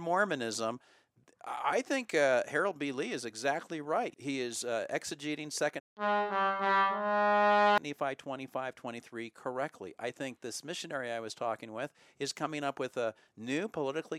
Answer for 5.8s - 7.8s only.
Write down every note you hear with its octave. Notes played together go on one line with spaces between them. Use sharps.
G#3
G3
G3
G#3